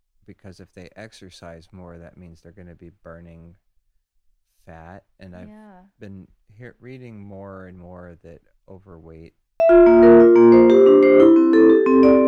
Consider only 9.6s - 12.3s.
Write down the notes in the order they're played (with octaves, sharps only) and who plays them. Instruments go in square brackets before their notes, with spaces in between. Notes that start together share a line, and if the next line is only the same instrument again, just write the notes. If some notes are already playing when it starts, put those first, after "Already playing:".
Already playing: [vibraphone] E5
F4
A#3
A#4
F4
A#3
C5
G4
D4
C5
E4
C4
A4
G4
C4
D5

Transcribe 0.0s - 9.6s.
because if they exercise more, that means they're going to be burning fat. And I've Yeah. been hear, reading more and more that overweight